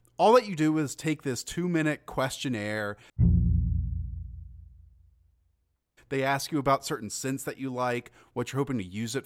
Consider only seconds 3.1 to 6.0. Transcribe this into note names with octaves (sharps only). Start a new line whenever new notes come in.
F1 A#1 E2 F3